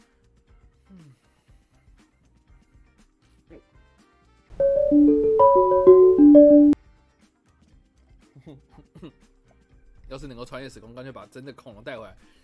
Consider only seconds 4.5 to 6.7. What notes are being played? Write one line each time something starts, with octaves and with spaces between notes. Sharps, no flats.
C#5
D5
D4
A4
A4
C#5 B5
F#4
C#5
F#4
A4
D4
D5
D4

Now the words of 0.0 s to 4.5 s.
嗯。